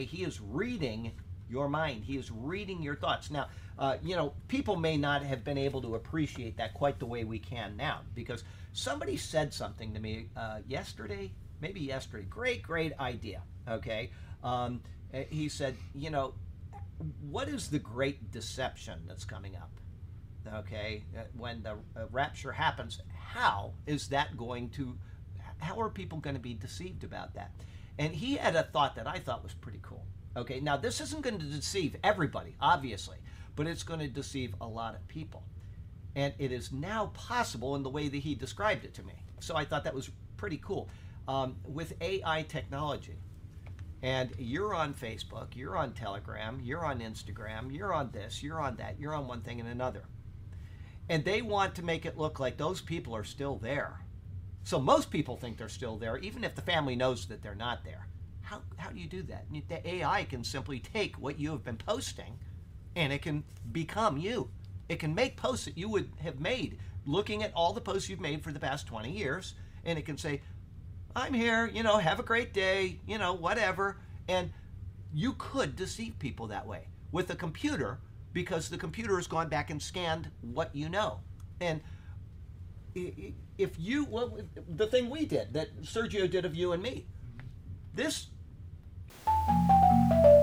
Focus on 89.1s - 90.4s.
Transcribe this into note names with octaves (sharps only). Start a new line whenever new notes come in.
E2 A5
C3 F3 A#3 G#5
E2 G5
F#5
C3 F3 A#3
E2 E5
D5